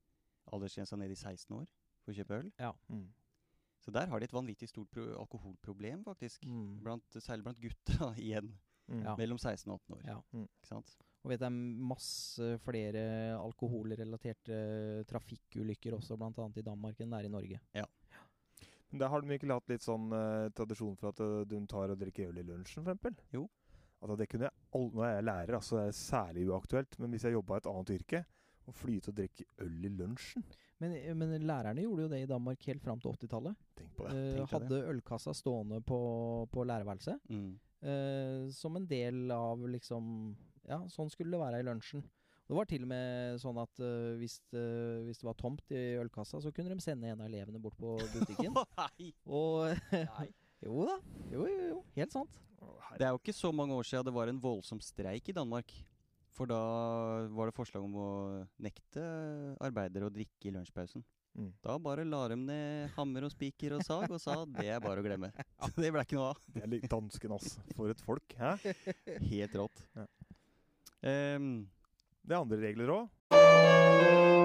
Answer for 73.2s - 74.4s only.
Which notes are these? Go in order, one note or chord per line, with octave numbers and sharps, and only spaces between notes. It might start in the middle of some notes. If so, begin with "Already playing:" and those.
E3 D5
C#5
F3 C5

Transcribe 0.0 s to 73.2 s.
aldersgrensa ned i 16 år for å kjøpe øl. Mm. Så der har de et vanvittig stort pro alkoholproblem, faktisk. Mm. Blant, særlig blant gutter, igjen. Mm. Ja. Mellom 16 og 18 år. Ja. Mm. Ikke sant? Og vet det er masse flere alkoholrelaterte trafikkulykker også, bl.a. i Danmark, enn det er i Norge. Ja. Men Der har de ikke hatt litt sånn uh, tradisjon for at du de tar og drikker øl i lunsjen, f.eks.? Jo. Altså, det kunne jeg Nå er jeg lærer, altså det er særlig uaktuelt. Men hvis jeg jobba i et annet yrke, å flyte og drikke øl i lunsjen Men, men lærerne gjorde jo det i Danmark helt fram til 80-tallet. Tenk på det. Eh, tenk hadde ølkassa stående på, på lærerværelset. Mm. Eh, som en del av liksom Ja, sånn skulle det være i lunsjen. Det var til og med sånn at uh, hvis, det- hvis det var tomt i ølkassa, så kunne de sende en av elevene bort på butikken. Nei! og Nei. Jo da. Jo, jo, jo. Helt sant. Det er jo ikke så mange år siden det var en voldsom streik i Danmark. For da var det forslag om å nekte arbeidere å drikke i lunsjpausen. Mm. Da bare la de ned hammer og spiker og sag og sa det er bare å glemme. Så det ble ikke noe av. Det er litt dansken, ass. For et folk. Hæ? Helt rått. Ja. Um, Det er andre regler òg.